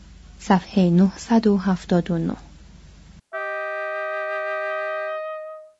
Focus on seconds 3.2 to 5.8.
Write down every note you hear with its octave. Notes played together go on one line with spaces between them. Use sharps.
G4 D#5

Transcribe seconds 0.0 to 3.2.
صفحه 979